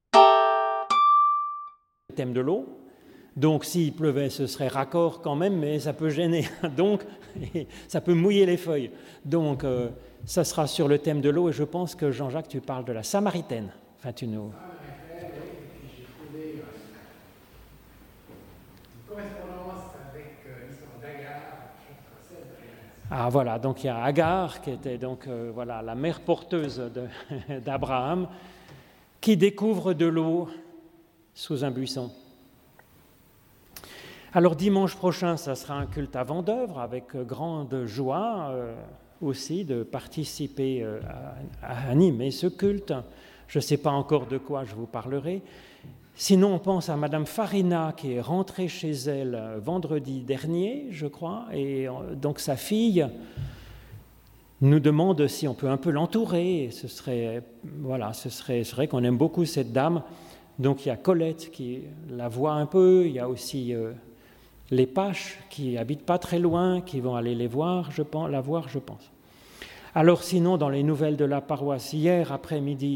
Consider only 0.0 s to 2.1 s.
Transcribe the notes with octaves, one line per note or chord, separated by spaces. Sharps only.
G4 A4 E5 A#5
D6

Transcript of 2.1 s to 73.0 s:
thème de l'eau. Donc s'il pleuvait, ce serait raccord quand même, mais ça peut gêner. Donc ça peut mouiller les feuilles. Donc euh, ça sera sur le thème de l'eau et je pense que Jean-Jacques, tu parles de la Samaritaine. Enfin, tu nous... Ah voilà, donc il y a Agar qui était donc euh, voilà la mère porteuse d'Abraham qui découvre de l'eau sous un buisson. Alors dimanche prochain, ça sera un culte à Vendœuvre avec grande joie euh, aussi de participer euh, à, animer ce culte. Je ne sais pas encore de quoi je vous parlerai. Sinon, on pense à Madame Farina qui est rentrée chez elle euh, vendredi dernier, je crois, et euh, donc sa fille nous demande si on peut un peu l'entourer. Ce serait, voilà, ce serait, vrai qu'on aime beaucoup cette dame. Donc il y a Colette qui la voit un peu, il y a aussi euh, les Paches qui habitent pas très loin, qui vont aller les voir, je pense, la voir, je pense. Alors sinon, dans les nouvelles de la paroisse, hier après-midi,